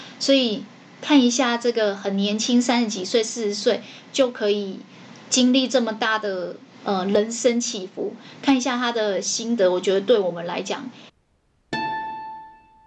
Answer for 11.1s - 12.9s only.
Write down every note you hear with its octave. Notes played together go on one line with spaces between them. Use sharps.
A5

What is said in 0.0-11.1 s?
所以看一下这个很年轻，三十几岁、四十岁就可以经历这么大的呃人生起伏，看一下他的心得，我觉得对我们来讲